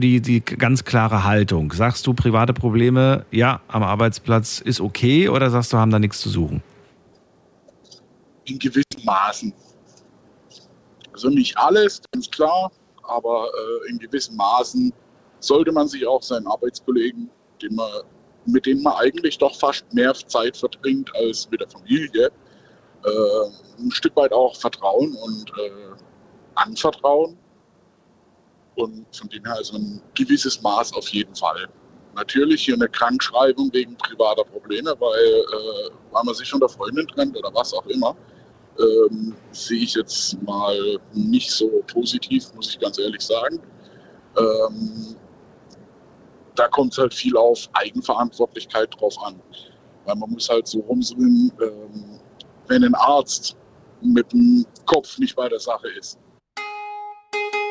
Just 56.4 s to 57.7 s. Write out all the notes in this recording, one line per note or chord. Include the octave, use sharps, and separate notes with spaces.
G#4
G#4
G#4